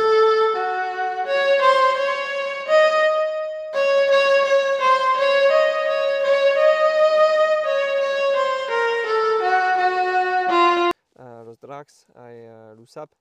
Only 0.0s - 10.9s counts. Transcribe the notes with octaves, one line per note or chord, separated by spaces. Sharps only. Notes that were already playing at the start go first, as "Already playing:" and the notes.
Already playing: A4
F#4
C#5
C5
C#5
D#5
C#5
C#5
C#5
C5
C#5
D#5
C#5
C#5
D#5
C#5
C#5
C5
A#4
A4
F#4
F#4
F4